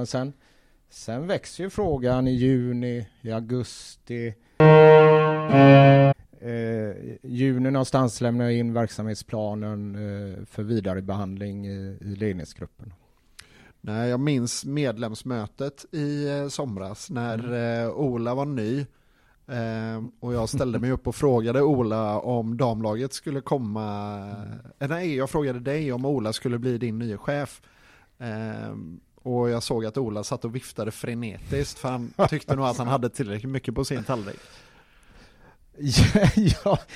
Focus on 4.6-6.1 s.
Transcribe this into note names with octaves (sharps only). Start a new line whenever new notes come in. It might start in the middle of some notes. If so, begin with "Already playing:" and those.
Already playing: D#3
C#3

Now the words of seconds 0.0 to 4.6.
Men sen, sen växer ju frågan i juni, i augusti.